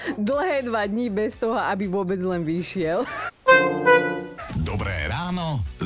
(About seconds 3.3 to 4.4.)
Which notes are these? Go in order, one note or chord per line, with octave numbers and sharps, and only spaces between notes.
F#2 D3 F3 C5
B4